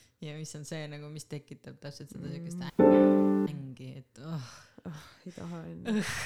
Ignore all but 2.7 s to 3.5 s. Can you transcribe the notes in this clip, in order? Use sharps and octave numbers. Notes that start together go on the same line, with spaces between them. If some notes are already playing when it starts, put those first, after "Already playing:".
G3 D4 A4 C5